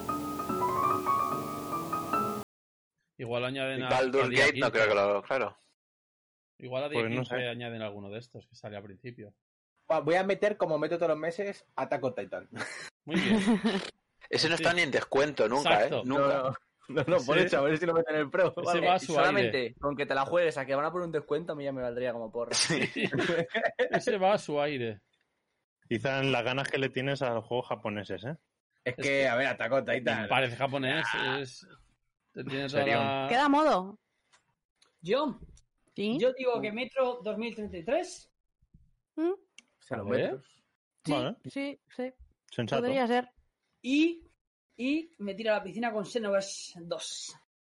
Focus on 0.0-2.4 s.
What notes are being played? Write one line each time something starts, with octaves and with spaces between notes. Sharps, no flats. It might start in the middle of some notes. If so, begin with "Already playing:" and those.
Already playing: E1 E6
D3 D#6
D#6
F#3 E6
B5
C6
C#6
D6
G2 D#6
C#6
D6
G1 D#6
E3 D6
D#6
G#3 E6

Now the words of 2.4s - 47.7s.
Igual añaden a, Baldur's al día Gate no 15. creo que lo... Claro. Igual a día Pues no 15 sé. añaden alguno de estos que sale al principio. Voy a meter, como meto todos los meses, Attack on Titan. Muy bien. Ese no Sí. está ni en descuento nunca, Exacto. ¿eh? Nunca. No, no, no, por eso, a ver si lo meten en el Pro. Ese Vale. va a Y su solamente aire. con que te la juegues a que van a poner un descuento, a mí ya me valdría como porra. Ese va a su aire. Quizá las ganas que le tienes a los juegos japoneses, ¿eh? Es que, a ver, Attack on Titan. Parece japonés. Es, tiene toda Serio. la- Queda modo. Yo, ¿Sí? yo digo que Metro 2033. Mm, O sea, los A ver. metros. Sí, Vale. sí, sí. Sensato. Podría ser. Y, y me tiro a la piscina con Xenoverse 2.